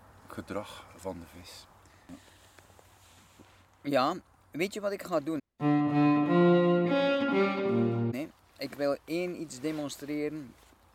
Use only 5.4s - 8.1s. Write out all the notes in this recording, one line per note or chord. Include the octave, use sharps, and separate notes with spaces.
D3
D3
F3
C#4
G3
A#2